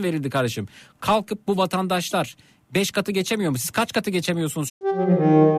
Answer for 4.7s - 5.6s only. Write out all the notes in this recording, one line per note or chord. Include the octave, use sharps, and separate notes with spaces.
G4
F#3
F3
D#3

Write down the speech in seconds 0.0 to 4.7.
mı verildi kardeşim kalkıp bu vatandaşlar 5 katı geçemiyor mu? Siz kaç katı geçemiyorsunuz